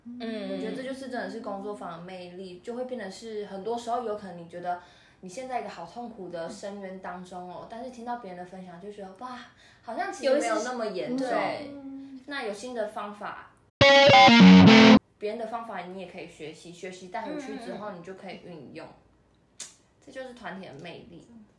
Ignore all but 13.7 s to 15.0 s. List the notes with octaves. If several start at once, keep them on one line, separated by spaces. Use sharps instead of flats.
C#5 G#5
C#5 G5
A#3
F#2
A3 C4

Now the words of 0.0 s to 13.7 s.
嗯，我觉得这就是真的是工作坊的魅力，就会变得是很多时候有可能你觉得你现在一个好痛苦的深渊当中哦，但是听到别人的分享就觉得哇，好像其实没有那么严重。那有新的方法，